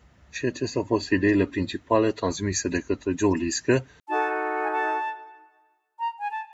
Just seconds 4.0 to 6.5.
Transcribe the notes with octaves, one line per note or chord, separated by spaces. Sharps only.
D#4 F#4 A4 A5
G#5
A5
A#5
G#5
A5